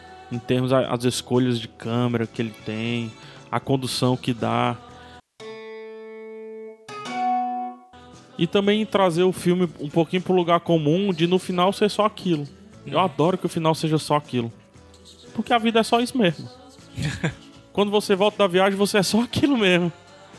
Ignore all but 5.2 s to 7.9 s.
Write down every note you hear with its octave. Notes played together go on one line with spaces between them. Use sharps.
A3
G#4
B3 F4 F#4 F#5